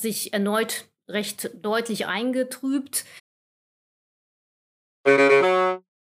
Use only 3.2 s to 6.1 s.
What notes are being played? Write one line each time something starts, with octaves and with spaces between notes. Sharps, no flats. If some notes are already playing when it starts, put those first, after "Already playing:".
C#3
C#3
C#3
F#3